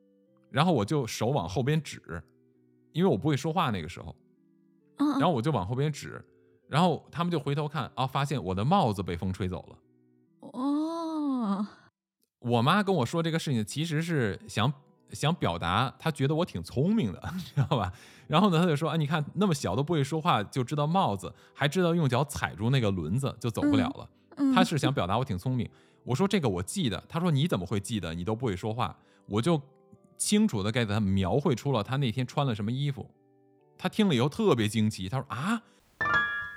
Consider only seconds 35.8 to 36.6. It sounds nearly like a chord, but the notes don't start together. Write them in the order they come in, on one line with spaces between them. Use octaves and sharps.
A6 D6 F6 G#6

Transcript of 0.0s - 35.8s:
然后我就手往后边指，因为我不会说话那个时候，嗯，然后我就往后边指，然后他们就回头看啊，发现我的帽子被风吹走了。哦我妈跟我说这个事情，其实是想想表达，她觉得我挺聪明的，知道吧？然后呢，她就说啊，你看那么小都不会说话，就知道帽子，还知道用脚踩住那个轮子，就走不了了。嗯，她是想表达我挺聪明。我说这个我记得，她说你怎么会记得？你都不会说话。我就清楚的给他描绘出了他那天穿了什么衣服。他听了以后特别惊奇，他说啊，